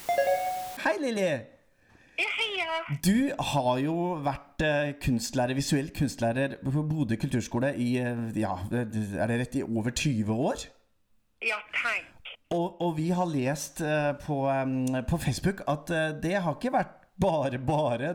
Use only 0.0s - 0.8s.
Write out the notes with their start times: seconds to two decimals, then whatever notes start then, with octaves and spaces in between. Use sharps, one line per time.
0.09 F5
0.18 C#5
0.27 F#5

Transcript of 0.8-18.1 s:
Hei, Lilly! Ja, heia. Du har jo vært eh, kunstlærer, visuell kunstlærer på Bodø kulturskole i eh, ja, er det rett i over 20 år? Ja, tenk. Og, og vi har lest eh, på, em, på Facebook at eh, det har ikke vært bare, bare.